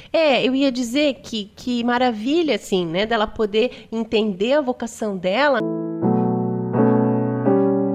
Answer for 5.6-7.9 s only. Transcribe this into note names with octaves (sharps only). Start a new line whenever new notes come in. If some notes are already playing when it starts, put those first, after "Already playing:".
Already playing: E3 A3 E4 A4
B2 F#3 A3
B2 A3 C#4
G3 C#4 G4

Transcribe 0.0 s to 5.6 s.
É, eu ia dizer que, que maravilha, assim, né, dela poder entender a vocação dela,